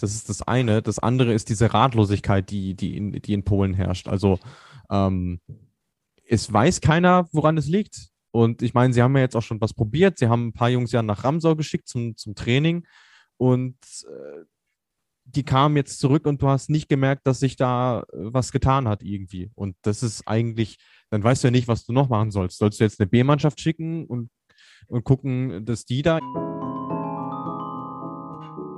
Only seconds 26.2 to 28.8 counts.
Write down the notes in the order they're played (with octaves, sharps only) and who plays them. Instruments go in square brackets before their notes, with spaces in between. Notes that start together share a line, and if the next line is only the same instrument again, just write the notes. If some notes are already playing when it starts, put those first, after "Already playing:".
Already playing: [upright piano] C3 [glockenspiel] B5
[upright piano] E3 G#3 C#4 E4
[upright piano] C3 [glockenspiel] C6
[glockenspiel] C6
[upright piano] E3 G#3 C#4 E4 [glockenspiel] A5
[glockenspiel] G#5
[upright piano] C3 [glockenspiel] D6
[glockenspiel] D#6
[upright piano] E3 G#3 C#4 E4 [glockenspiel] D6
[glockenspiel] C6
[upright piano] C3
E3 G#3 C#4 E4
D#3
F#3 A3 D4 F#4